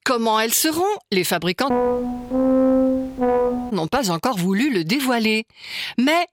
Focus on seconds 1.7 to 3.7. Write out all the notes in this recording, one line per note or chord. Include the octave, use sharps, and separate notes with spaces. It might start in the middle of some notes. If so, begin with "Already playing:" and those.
Already playing: B3
C4
B3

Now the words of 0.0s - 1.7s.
comment elles seront Les fabricants